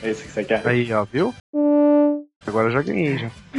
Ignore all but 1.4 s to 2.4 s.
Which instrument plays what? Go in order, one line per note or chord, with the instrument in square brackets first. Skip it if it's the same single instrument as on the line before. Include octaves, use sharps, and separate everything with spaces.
[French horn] D4